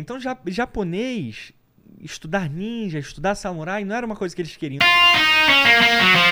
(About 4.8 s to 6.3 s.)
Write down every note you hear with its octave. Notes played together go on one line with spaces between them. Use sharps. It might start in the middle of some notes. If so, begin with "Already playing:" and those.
F4
D#4
C#4
A#3
A#3
F#3
F3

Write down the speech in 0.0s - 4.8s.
Então ja japonês, estudar ninja, estudar samurai, não era uma coisa que eles queriam.